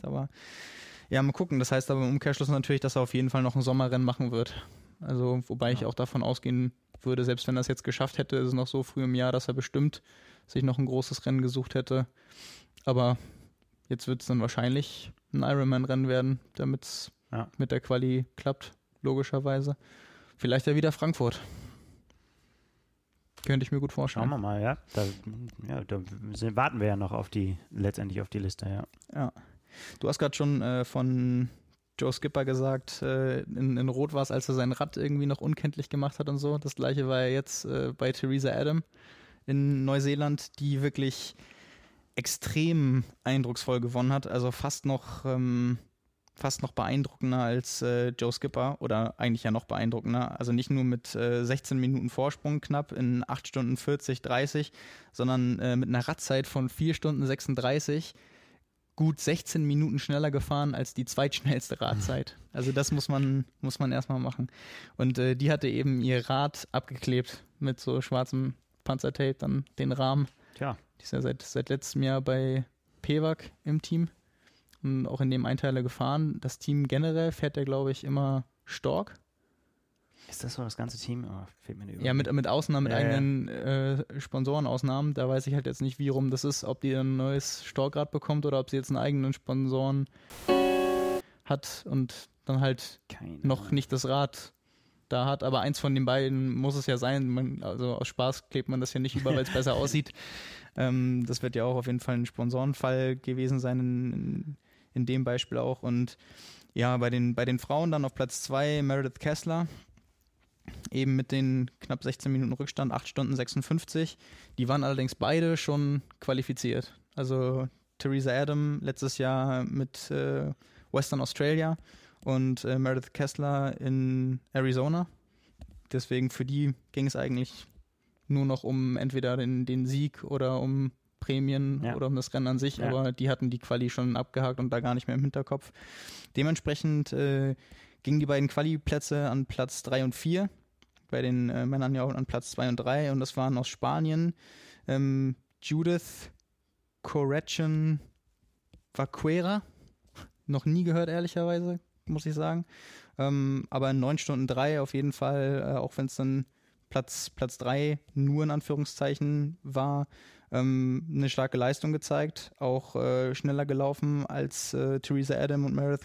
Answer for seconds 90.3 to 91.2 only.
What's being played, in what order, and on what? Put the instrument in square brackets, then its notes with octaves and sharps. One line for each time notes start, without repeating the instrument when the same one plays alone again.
[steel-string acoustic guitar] G3 C#4 F#4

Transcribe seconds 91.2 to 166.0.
hat und dann halt Keine noch nicht das Rad da hat. Aber eins von den beiden muss es ja sein. Man, also aus Spaß klebt man das ja nicht über, weil es besser aussieht. Ähm, das wird ja auch auf jeden Fall ein Sponsorenfall gewesen sein in, in, dem Beispiel auch. Und ja, bei den, bei den Frauen dann auf Platz zwei Meredith Kessler, eben mit den knapp 16 Minuten Rückstand, 8 Stunden 56. Die waren allerdings beide schon qualifiziert. Also Theresa Adam letztes Jahr mit äh, Western Australia und äh, Meredith Kessler in Arizona. Deswegen für die ging es eigentlich nur noch um entweder den, den Sieg oder um Prämien ja. oder um das Rennen an sich, ja. aber die hatten die Quali schon abgehakt und da gar nicht mehr im Hinterkopf. Dementsprechend äh, gingen die beiden Quali-Plätze an Platz 3 und 4, bei den äh, Männern ja auch an Platz 2 und 3 und das waren aus Spanien ähm, Judith Correction Vaquera, noch nie gehört ehrlicherweise, muss ich sagen, ähm, aber in 9 Stunden 3 auf jeden Fall, äh, auch wenn es dann Platz, Platz drei nur in Anführungszeichen war, ähm, eine starke Leistung gezeigt, auch äh, schneller gelaufen als äh, Theresa Adam und Meredith